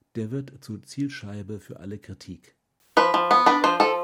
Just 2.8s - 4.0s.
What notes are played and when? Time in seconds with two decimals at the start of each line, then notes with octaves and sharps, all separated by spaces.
2.97 F3 B4
3.14 F3
3.31 B3
3.46 D4 B4
3.64 F3 C5
3.80 F3 A4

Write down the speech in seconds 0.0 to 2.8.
der wird zur Zielscheibe für alle Kritik.